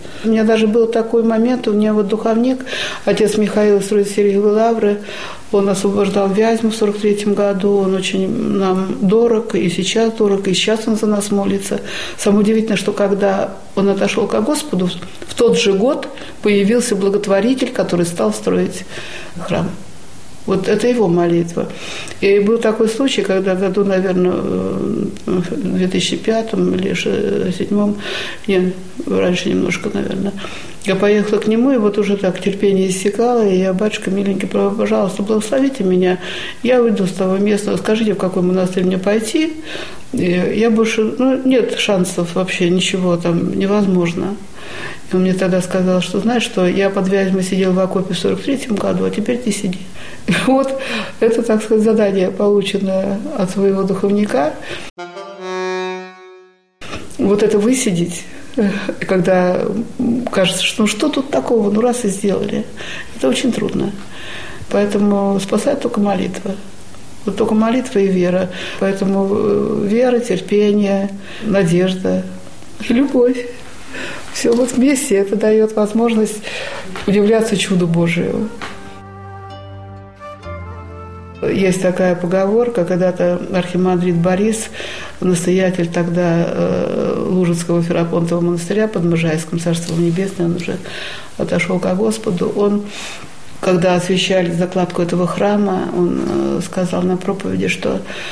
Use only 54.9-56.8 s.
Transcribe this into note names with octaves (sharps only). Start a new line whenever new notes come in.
F3
G3
F#3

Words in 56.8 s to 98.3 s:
вот это высидеть, когда кажется, что ну что тут такого, ну раз и сделали. Это очень трудно. Поэтому спасает только молитва. Вот только молитва и вера. Поэтому э, вера, терпение, надежда и любовь. Все вот вместе это дает возможность удивляться чуду Божию. Есть такая поговорка, когда-то архимандрит Борис, настоятель тогда э, Лужицкого Ферапонтового монастыря под Можайском, Царством Небесное, он уже отошел к Господу, он когда освещали закладку этого храма, он э, сказал на проповеди, что